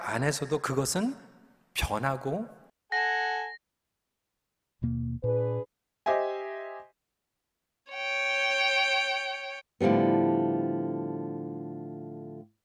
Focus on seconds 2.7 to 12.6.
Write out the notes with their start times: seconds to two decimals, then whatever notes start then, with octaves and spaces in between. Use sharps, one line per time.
2.92 A4 F#5 G#5 A#6
4.82 D#2 B2 A#3
5.24 A#2 D4 G#4 B4
6.06 G4 C5 D#5 E5 G#5
7.92 C#5 G5
9.80 A2 D3 F3 G3 B3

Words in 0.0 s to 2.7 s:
안에서도 그것은 변하고